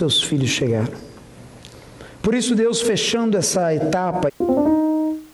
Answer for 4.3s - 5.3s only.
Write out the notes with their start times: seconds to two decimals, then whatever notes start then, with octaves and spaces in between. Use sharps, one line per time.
4.40 F4
4.49 C4
4.57 D4
4.65 D#4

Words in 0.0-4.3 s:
seus filhos chegaram. Por isso, Deus, fechando essa etapa